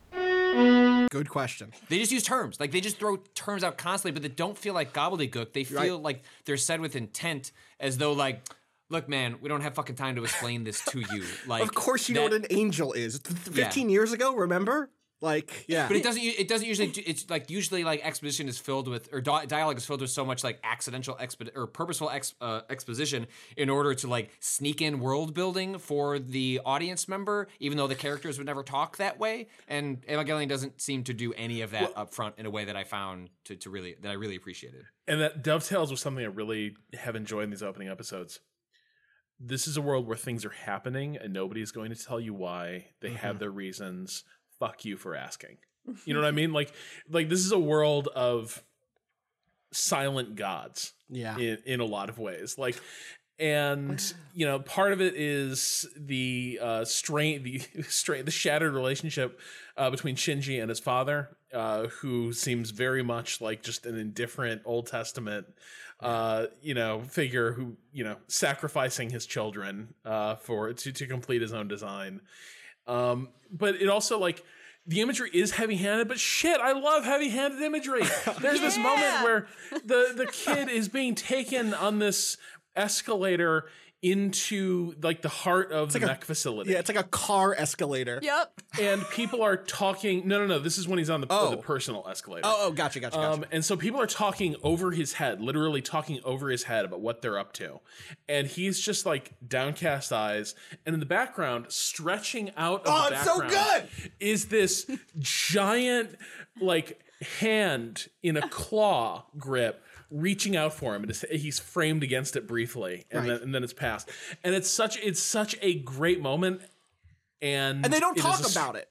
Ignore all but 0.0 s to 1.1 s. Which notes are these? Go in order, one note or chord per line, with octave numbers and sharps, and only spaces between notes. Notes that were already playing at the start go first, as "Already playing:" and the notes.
F#4
B3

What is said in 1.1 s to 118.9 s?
Good question. They just use terms. Like they just throw terms out constantly, but they don't feel like gobbledygook. They feel Right. like they're said with intent, as though like, look, man, we don't have fucking time to explain this to you. Like, Of course, you know what an angel is. Fifteen years ago, remember? Like, yeah. But it doesn't. It doesn't usually. It's like usually like exposition is filled with or di- dialogue is filled with so much like accidental expo- or purposeful ex- uh, exposition in order to like sneak in world building for the audience member, even though the characters would never talk that way. And Evangelion doesn't seem to do any of that up front in a way that I found to, to really that I really appreciated. And that dovetails with something I really have enjoyed in these opening episodes. This is a world where things are happening and nobody's going to tell you why. They have their reasons. Fuck you for asking. You know what I mean? Like like this is a world of silent gods. Yeah. In in a lot of ways. Like and you know part of it is the uh, strain the strain the shattered relationship uh, between Shinji and his father uh, who seems very much like just an indifferent Old Testament uh, you know figure who you know sacrificing his children uh, for to to complete his own design um, but it also like the imagery is heavy-handed, but shit, I love heavy-handed imagery. There's this moment where the the kid is being taken on this escalator into like the heart of the like a- mech facility. yeah, it's like a car escalator. Yep. and people are talking. No, no, no. This is when he's on the, Oh. the personal escalator. Oh, oh, gotcha, gotcha, gotcha. Um, and so people are talking over his head, literally talking over his head about what they're up to. And he's just like downcast eyes. And in the background, stretching out of Oh, the it's so good! is this giant like hand in a claw grip reaching out for him and he's framed against it briefly and, Right. then, and then it's passed and it's such it's such a great moment and and they don't talk a s- about it.